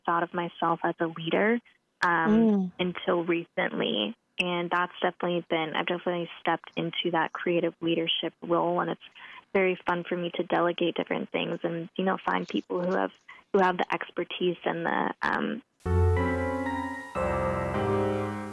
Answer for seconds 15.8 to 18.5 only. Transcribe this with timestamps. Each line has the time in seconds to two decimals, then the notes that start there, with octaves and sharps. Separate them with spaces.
15.86 F2 F#4 A4
16.17 C4 C#4 B5
16.66 A#5 A#6
17.15 C2 F2 C5 D5 E6
17.74 G#2 G4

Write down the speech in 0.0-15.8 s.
thought of myself as a leader um, mm. until recently, and that's definitely been I've definitely stepped into that creative leadership role, and it's very fun for me to delegate different things and you know find people who have who have the expertise and the um,